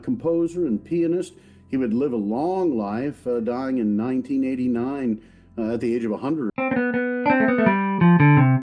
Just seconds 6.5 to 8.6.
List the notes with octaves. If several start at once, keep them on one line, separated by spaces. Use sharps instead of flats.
C4
C4
B3
B3
D4
C4
A3
B3
A3
G3
F3
D3
C3